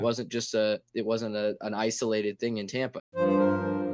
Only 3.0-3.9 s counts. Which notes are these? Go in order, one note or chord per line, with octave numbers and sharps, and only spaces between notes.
G2 F3 C5
C5
A#4
G2 F3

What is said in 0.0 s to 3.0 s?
it wasn't just a, it wasn't a, an isolated thing in Tampa.